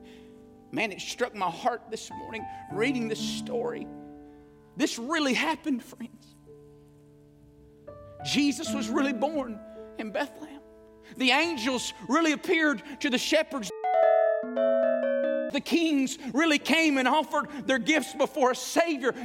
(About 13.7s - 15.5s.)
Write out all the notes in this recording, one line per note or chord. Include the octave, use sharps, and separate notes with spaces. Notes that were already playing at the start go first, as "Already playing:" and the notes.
Already playing: A4
F#5
E5
A4 D#5
B3
C#5 E5
B3 D#5
C#5
D#4 D#5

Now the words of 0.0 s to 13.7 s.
Man, it struck my heart this morning reading this story. This really happened, friends. Jesus was really born in Bethlehem. The angels really appeared to the shepherds.